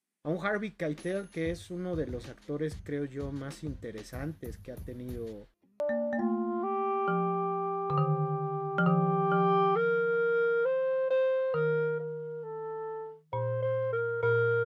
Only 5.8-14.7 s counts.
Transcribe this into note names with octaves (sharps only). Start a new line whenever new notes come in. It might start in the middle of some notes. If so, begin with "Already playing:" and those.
Already playing: D4
A#3
A#3
A3 F4
G4
F3
D3
D#3
F3
D#3 G4
F3
A#4
C5
C5
D#3 A#4
A#4
A4
A#2 C5
C5
A#4
A#2 A#4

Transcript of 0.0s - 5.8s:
A un Harvey Keitel, que es uno de los actores, creo yo, más interesantes que ha tenido